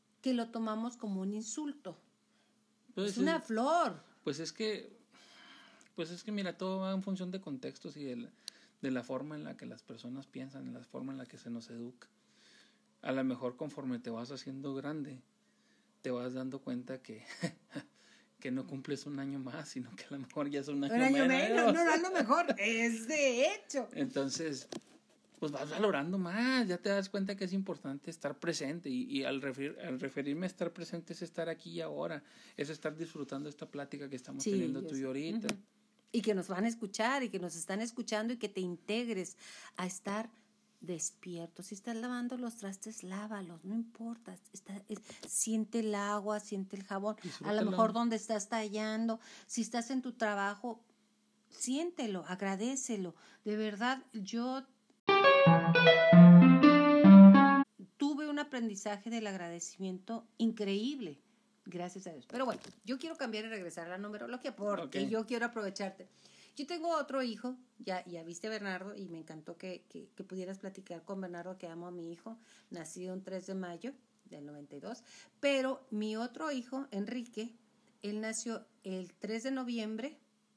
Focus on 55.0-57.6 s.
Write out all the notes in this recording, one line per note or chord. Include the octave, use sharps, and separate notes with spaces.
G4
C#5
E3
B4
E5
F3
C4
D4
G3
C#4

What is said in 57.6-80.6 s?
tuve un aprendizaje del agradecimiento increíble. Gracias a Dios. Pero bueno, yo quiero cambiar y regresar a la numerología porque yo quiero aprovecharte. Yo tengo otro hijo, ya, ya viste a Bernardo y me encantó que, que, que pudieras platicar con Bernardo, que amo a mi hijo, nacido un 3 de mayo del 92, pero mi otro hijo, Enrique, él nació el 3 de noviembre